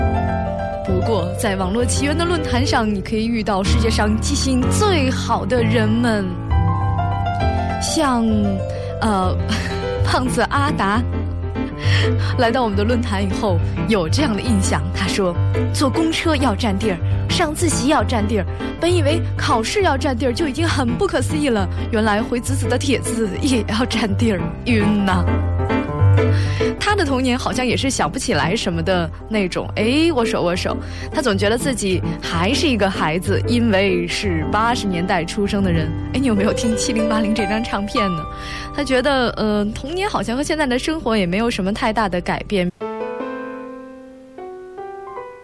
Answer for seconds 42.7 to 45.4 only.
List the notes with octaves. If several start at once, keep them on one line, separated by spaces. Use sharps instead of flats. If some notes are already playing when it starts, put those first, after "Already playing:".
A3 A4
B3 B4
C4 C5
F#4 F#5
G4 G5
C6
B4 B5